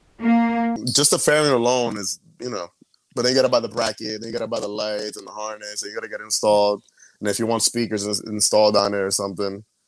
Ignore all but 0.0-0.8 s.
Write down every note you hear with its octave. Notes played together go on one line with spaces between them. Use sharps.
A#3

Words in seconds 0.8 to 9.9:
just the fairing alone is, you know, but then you gotta buy the bracket, then you gotta buy the lights and the harness, and you gotta get installed. And if you want speakers installed on there or something,